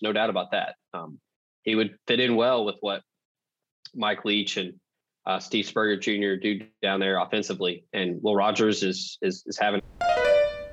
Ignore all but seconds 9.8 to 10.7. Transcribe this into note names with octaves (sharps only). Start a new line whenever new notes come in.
F5
D#5
B4
D5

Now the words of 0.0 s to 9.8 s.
no doubt about that. Um, he would fit in well with what Mike Leach and uh, Steve Spurrier Jr. do down there offensively. And Will Rogers is is, is having